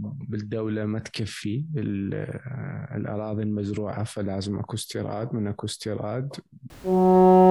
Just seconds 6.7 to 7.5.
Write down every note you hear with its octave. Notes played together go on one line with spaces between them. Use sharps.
F#3